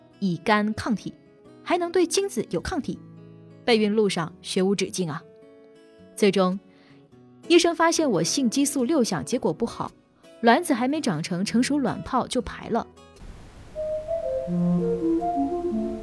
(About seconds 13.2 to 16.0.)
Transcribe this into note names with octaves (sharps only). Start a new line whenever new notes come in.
D#5
E5
C5
F3
A#4
E4
F5
C#4
F4
A3